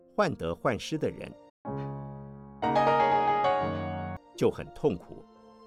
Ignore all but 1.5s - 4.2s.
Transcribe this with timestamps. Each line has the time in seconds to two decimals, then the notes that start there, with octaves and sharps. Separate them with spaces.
1.65 C#2 C#3 G#3 C#4
2.62 C#3 A#3 D#4 F#5 A#5
2.75 D#5 G#5
2.87 A#4 D#5
3.00 G#4 C#5
3.12 G#4
3.27 G#4
3.44 C#5 F#5
3.60 F#2 D#3 A#3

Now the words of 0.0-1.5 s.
患得患失的人